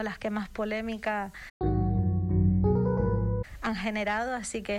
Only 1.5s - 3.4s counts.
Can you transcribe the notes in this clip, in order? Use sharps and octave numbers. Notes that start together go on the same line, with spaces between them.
A#1 G#2 D#3 F#3 F#4
F#2 F3
G#1 F#2 D#3 F#3
C#2 B2 F#3 G#4
A#4
B4
G#1 G#2 F3 B4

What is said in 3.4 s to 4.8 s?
han generado, así que